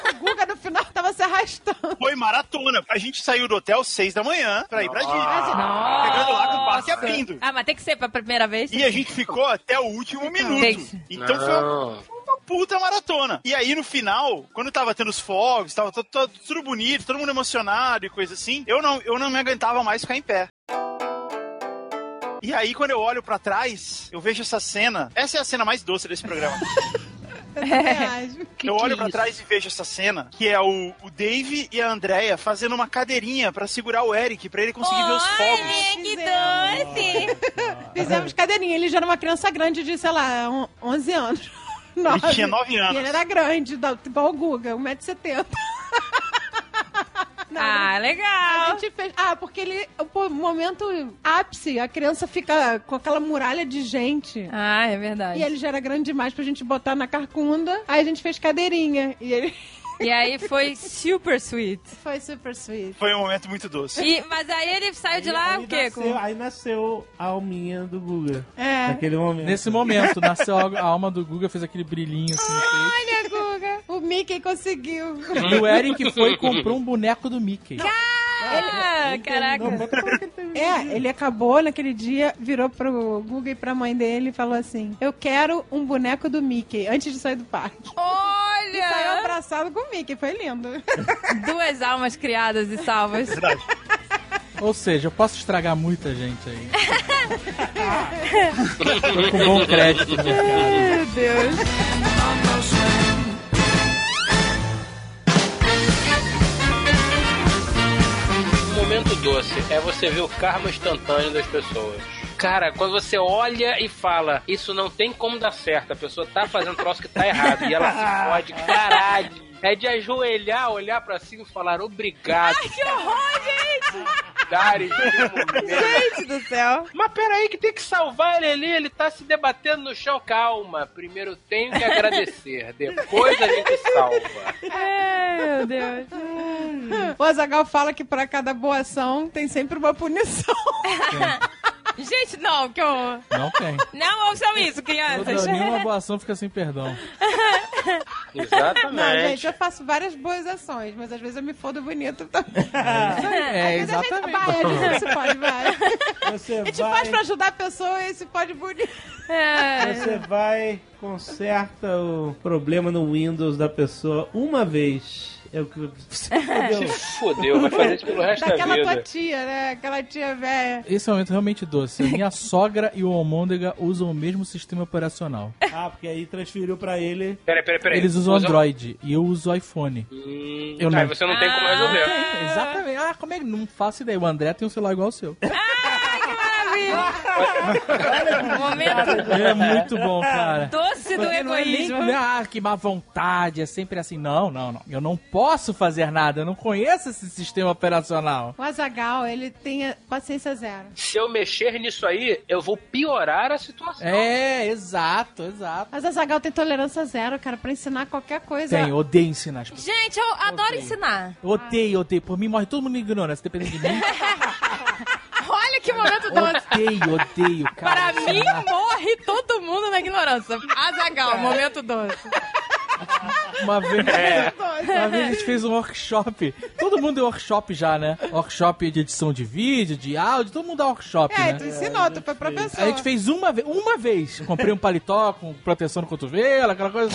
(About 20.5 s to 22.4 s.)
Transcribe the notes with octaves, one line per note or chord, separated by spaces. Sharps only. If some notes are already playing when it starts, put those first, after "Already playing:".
F3 B3 E4 G4
C3 E3 B3 E4
F3 A3 D4 A4
E3 G3 C4 G4
A3 D4 A4
D3 F3 B3 D4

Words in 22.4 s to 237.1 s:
E aí, quando eu olho pra trás, eu vejo essa cena. Essa é a cena mais doce desse programa. Eu também acho. Que eu que olho é pra isso? trás e vejo essa cena, que é o, o Dave e a Andrea fazendo uma cadeirinha pra segurar o Eric, pra ele conseguir ver os fogos. Olha, que doce! Fizemos cadeirinha. Ele já era uma criança grande de, sei lá, on- 11 anos. Nove. tinha nove anos. E ele era grande, igual o Guga, 1,70m. Não, Ah, A legal. gente fez. Ah, porque ele. O momento ápice, a criança fica com aquela muralha de gente. Ah, é verdade. E ele já era grande demais pra gente botar na carcunda. Aí a gente fez cadeirinha. E ele E aí foi super sweet. foi super sweet. Foi um momento muito doce. E, mas aí ele saiu de lá aí, o quê? nasceu, Com... aí nasceu a alminha do Guga. É. Naquele momento. Nesse momento, nasceu a a alma do Guga, fez aquele brilhinho assim. Olha, Guga. O Mickey conseguiu. E o Eric foi e comprou um boneco do Mickey. Ah, caraca. Como que ele É, ele acabou naquele dia, virou pro Guga e pra mãe dele e falou assim: Eu quero um boneco do Mickey antes de sair do parque. Saiu Olha! abraçado com o Mickey, foi lindo. Duas almas criadas e salvas. Ou seja, eu posso estragar muita gente aí. Com bom crédito mercado. Meu Deus. Um momento doce é você ver o karma instantâneo das pessoas. Cara, quando você olha e fala, isso não tem como dar certo, a pessoa tá fazendo um troço que tá errado e ela se fode, caralho. É de ajoelhar, olhar pra cima e falar obrigado. Que horror, gente! Momento. Gente do céu. Mas peraí que tem que salvar ele ali, ele tá se debatendo no chão. Calma, primeiro tenho que agradecer, depois a gente salva. É, meu Deus. O Azagal fala que pra cada boa ação tem sempre uma punição. Gente, não, que horror. Não tem. Não ouçam isso, crianças. Toda, nenhuma boa ação fica sem perdão. Não, Exatamente. gente, eu faço várias boas ações, mas às vezes eu me fodo bonito também. É, Mas a gente- exatamente. Vai, a gente se pode, vai. Você A gente vai, faz pra ajudar a pessoa e se pode bonito. É. você vai, conserta o problema no Windows da pessoa uma vez. É o que você Se fodeu. fodeu, vai fazer isso pelo resto da Daquela tua vida. tia, né? Aquela tia velha. Esse é um momento realmente doce. Minha sogra e o Almôndega usam o mesmo sistema operacional. Ah, porque aí transferiu pra ele. Peraí, peraí, peraí. Eles usam Usa- Android e eu uso iPhone. Hum, Eu Aí não. você não tem como resolver. É, exatamente. Ah, como é que. Não faço ideia. O André tem um celular igual ao seu. Momento É muito bom, cara. doce do Porque não é nem, egoísmo. né, ah, que má vontade, é sempre assim. Não, não, não. Eu não posso fazer nada, eu não conheço esse sistema operacional. O Azagal, ele tem paciência zero. Se eu mexer nisso aí, eu vou piorar a situação. É, exato, exato. Mas Azagal tem tolerância zero, cara, pra ensinar qualquer coisa. Tem, odeio ensinar as pessoas. Gente, eu adoro ensinar. Odeio, odeio. Por mim morre todo mundo ignorando, se depender de mim. Que momento doce. Odeio, odeio, cara. Para mim, morre todo mundo na ignorância. Azagal, momento doce. Uma vez, uma vez a gente fez um workshop. Todo mundo deu workshop já, né? Workshop de edição de vídeo, de áudio, todo mundo dá workshop, É, né? tu ensinou, tu foi professor. A gente fez uma vez, uma vez. Comprei um paletó com proteção no cotovelo, aquela coisa.